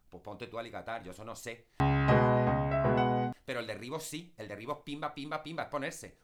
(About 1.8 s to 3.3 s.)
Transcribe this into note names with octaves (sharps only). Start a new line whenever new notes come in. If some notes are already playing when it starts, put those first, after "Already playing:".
Already playing: C#2
B2 G#3 B3 D#5
C#2 D#5
E5
B2 G#3 B3
F#5